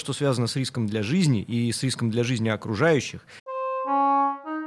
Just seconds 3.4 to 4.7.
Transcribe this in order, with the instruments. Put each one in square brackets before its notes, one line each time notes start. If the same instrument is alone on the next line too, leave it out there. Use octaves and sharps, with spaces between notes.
[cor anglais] C5
C#4
D#4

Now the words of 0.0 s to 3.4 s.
что связано с риском для жизни и с риском для жизни окружающих,